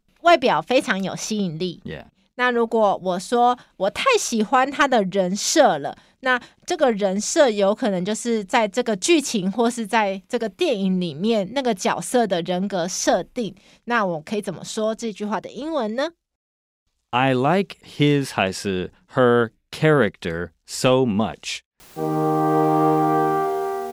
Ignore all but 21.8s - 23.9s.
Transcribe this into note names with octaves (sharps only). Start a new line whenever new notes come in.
D#3 A#3 G4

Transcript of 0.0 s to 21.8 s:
外表非常有吸引力。Yeah. 那如果我说我太喜欢他的人设了，那这个人设有可能就是在这个剧情或是在这个电影里面那个角色的人格设定。那我可以怎么说这句话的英文呢？I like his 还是 her character so much。